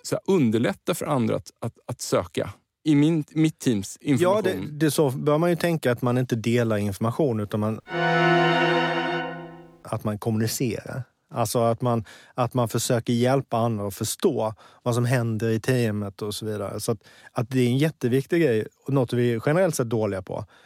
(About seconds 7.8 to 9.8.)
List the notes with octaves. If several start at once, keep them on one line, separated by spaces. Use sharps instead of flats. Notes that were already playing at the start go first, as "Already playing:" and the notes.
E3 C4 F4 F#5 A#5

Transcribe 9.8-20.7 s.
att man kommunicerar. Alltså att man, att man försöker hjälpa andra att förstå vad som händer i teamet och så vidare. Så att, att det är en jätteviktig grej och något vi är generellt sett dåliga på.